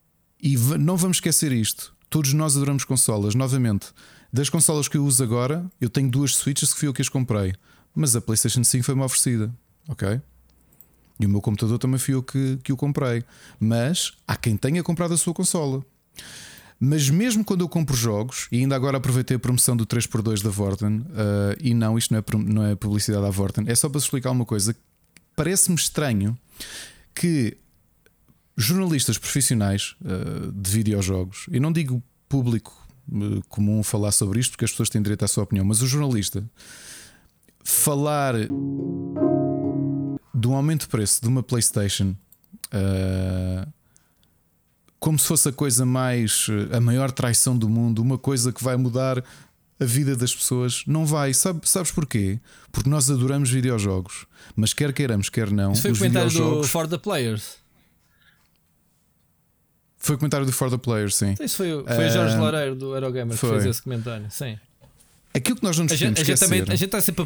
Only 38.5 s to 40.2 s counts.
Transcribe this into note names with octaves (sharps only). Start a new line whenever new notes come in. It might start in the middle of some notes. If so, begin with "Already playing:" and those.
Already playing: C#3 F3
F3
D#4
C#3 F4
C#3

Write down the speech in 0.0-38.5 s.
E não vamos esquecer isto. Todos nós adoramos consolas. Novamente, das consolas que eu uso agora, eu tenho duas Switches que fui eu que as comprei. Mas a PlayStation 5 foi-me oferecida. Ok? E o meu computador também fui eu que, que o comprei. Mas há quem tenha comprado a sua consola. Mas mesmo quando eu compro jogos, e ainda agora aproveitei a promoção do 3x2 da Vorten, uh, e não, isto não é, não é publicidade da Vorten, é só para explicar uma coisa. Parece-me estranho que jornalistas profissionais uh, de videojogos, e não digo público uh, comum falar sobre isto, porque as pessoas têm direito à sua opinião, mas o jornalista falar